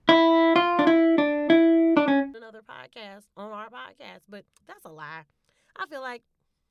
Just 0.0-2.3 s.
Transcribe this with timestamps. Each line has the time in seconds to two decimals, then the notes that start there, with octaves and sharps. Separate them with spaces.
0.09 E4
0.56 F4
0.79 D4
0.87 E4
1.18 D4
1.50 E4
1.97 D4
2.08 C#4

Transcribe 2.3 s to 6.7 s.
another podcast on our podcast. But that's a lie. I feel like